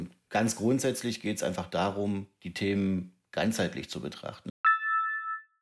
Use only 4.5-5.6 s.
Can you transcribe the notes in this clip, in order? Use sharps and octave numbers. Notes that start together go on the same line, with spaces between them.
E6 A6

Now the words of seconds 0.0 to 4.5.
ganz grundsätzlich geht es einfach darum, die Themen ganzheitlich zu betrachten.